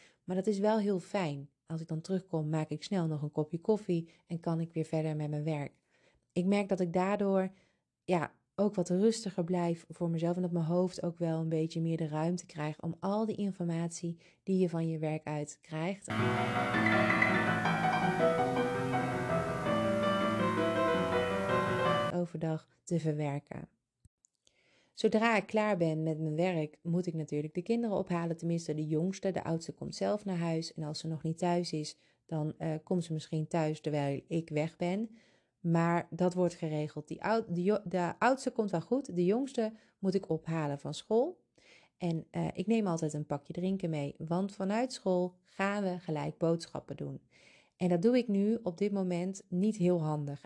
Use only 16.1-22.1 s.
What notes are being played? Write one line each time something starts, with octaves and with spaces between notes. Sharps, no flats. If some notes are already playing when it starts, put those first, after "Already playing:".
Already playing: C2 A2
B2
C2
C2
A2 A6
B6
B1 A6
A2 B6
B6
F#3
A6
A1 F#6
A1 G5
A1 F#5
G5
F#3 F#5
B3 E5
C3 F#5
B3 G5
C3
F#1 F#5
B2
E2 E5
F#1
A2 D5
G3
G3 D5
A2 D5
F#3 C5
E4 B4
E4 C5
B4
F#2
B1 B4
G3
B2 C5
B2
C5
A1 D5